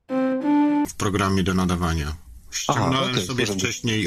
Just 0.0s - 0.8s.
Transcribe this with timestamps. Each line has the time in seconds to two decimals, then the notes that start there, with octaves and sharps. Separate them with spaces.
0.10 C4
0.44 D4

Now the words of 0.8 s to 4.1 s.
w programie do nadawania. Ściągnąłem okej, sobie wcześniej,